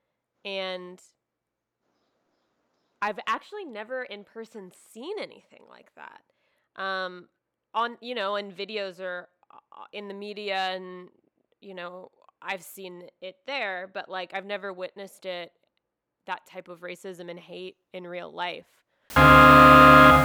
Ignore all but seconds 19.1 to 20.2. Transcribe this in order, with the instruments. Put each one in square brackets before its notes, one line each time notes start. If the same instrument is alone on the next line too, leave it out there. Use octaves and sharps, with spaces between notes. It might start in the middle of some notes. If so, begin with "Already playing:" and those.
[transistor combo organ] D2 C4 C5 D#5 F5 G#5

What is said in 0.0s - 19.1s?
And I've actually never in person seen anything like that. Um, on, you know, in videos or uh, in the media, and, you know, I've seen it there, but like I've never witnessed it, that type of racism and hate in real life.